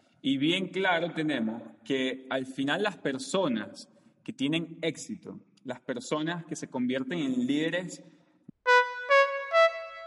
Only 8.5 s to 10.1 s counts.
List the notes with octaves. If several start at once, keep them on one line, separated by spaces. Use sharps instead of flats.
B4
C#5
E5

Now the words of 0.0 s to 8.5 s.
Y bien claro tenemos que al final las personas que tienen éxito, las personas que se convierten en líderes